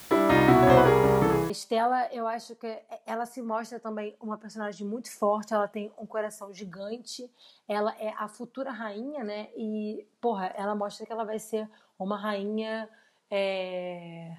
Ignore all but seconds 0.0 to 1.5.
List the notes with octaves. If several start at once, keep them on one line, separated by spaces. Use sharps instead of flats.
G3 D4 E4
C2 D#4 F4
B2 E4 F#4
C#5
C2 C5
B4
G3 G#4 A#4
C2
E3 A4
G#4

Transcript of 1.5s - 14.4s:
Estela, eu acho que ela se mostra também uma personagem muito forte, ela tem um coração gigante, ela é a futura rainha, né? E, porra, ela mostra que ela vai ser uma rainha, é,